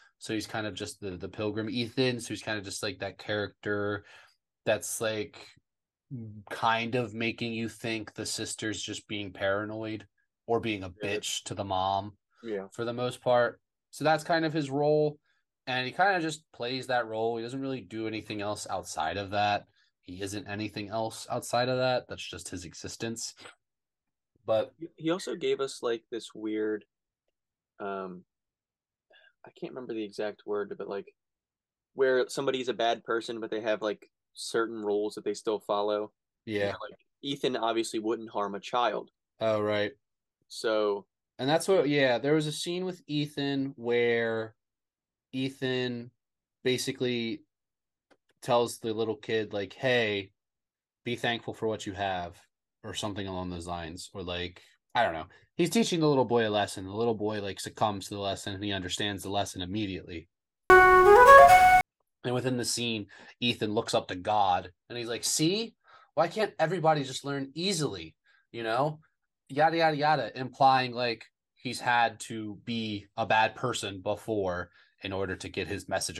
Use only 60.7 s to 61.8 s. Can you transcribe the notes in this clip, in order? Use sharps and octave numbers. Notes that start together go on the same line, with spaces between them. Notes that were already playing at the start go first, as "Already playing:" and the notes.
Already playing: F#4
G#4
B4
C#5
F5
F#5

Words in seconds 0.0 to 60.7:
So he's kind of just the the pilgrim Ethan. So he's kind of just like that character that's like kind of making you think the sister's just being paranoid or being a bitch to the mom. Yeah. For the most part. So that's kind of his role. And he kind of just plays that role. He doesn't really do anything else outside of that. He isn't anything else outside of that. That's just his existence. But he also gave us like this weird um I can't remember the exact word, but like where somebody's a bad person, but they have like certain rules that they still follow. Yeah. You know, like Ethan obviously wouldn't harm a child. Oh, right. So and that's what yeah, there was a scene with Ethan where Ethan basically tells the little kid like, "Hey, be thankful for what you have," or something along those lines, or like I don't know. He's teaching the little boy a lesson. The little boy like succumbs to the lesson and he understands the lesson immediately.